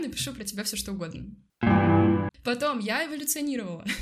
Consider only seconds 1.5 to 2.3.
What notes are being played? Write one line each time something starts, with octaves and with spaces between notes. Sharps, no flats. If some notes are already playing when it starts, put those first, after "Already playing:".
G2 A#2 E3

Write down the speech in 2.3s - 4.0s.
Потом я эволюционировала.